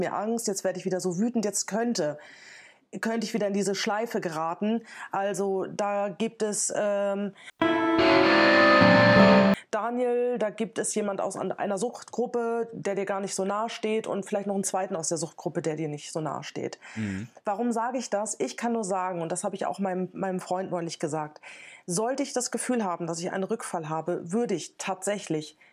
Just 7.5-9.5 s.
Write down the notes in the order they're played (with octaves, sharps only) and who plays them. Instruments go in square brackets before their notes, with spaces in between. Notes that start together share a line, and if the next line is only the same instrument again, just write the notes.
[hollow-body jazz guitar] E4 F4 [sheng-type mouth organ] A4
[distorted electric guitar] D3 F#3 [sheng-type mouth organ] C#4 E5 F5 [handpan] F#4
[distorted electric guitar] C3 G#3 [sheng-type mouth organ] C4 D5
[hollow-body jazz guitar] A#2 F#3 D4
[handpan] G3 [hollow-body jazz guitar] A4 E5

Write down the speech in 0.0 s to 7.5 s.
mir Angst, jetzt werde ich wieder so wütend, jetzt könnte könnte ich wieder in diese Schleife geraten. Also da gibt es ähm,